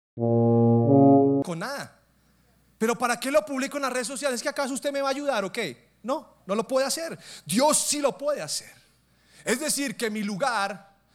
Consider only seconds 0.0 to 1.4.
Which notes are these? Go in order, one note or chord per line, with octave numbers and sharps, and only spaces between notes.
A#2
C#3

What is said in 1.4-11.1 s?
con nada. Pero ¿para qué lo publico en las redes sociales? ¿Es que acaso usted me va a ayudar o qué? No, no lo puede hacer. Dios sí lo puede hacer. Es decir, que mi lugar